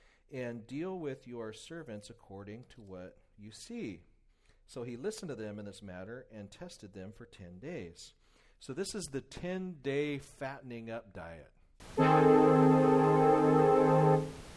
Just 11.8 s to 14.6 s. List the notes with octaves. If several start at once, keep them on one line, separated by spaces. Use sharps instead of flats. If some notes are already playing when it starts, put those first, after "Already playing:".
D#3 C4 G#4 A4